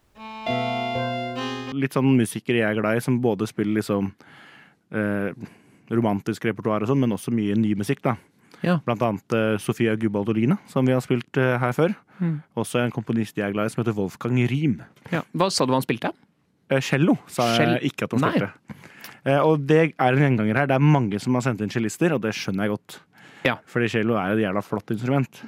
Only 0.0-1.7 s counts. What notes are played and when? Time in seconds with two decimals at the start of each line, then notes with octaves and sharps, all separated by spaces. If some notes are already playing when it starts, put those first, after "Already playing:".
0.17 A3
0.47 B2 B3 E5 F5
0.95 B2 C5
1.36 C4 G#4